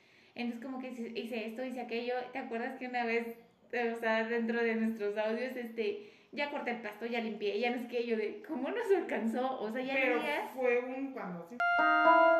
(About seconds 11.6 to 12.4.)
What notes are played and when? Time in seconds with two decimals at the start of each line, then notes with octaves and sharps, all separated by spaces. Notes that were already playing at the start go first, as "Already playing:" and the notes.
Already playing: F5
11.79 D#4
12.05 E4